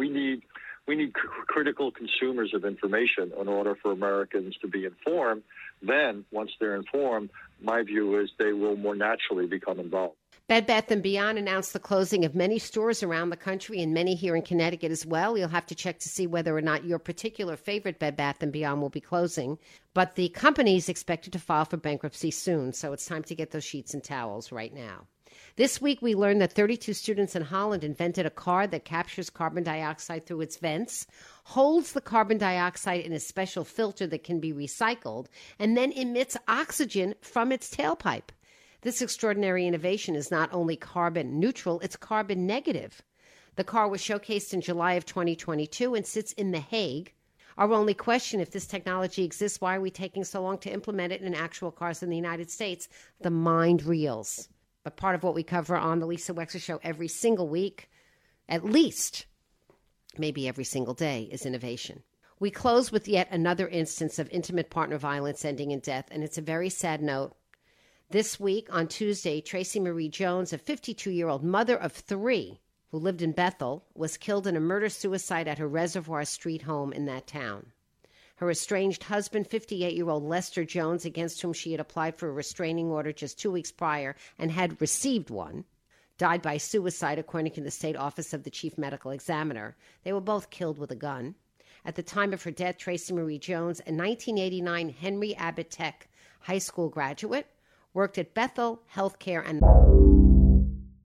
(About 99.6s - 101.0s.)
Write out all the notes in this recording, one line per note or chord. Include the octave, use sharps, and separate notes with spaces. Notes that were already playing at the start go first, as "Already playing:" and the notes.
G1 C2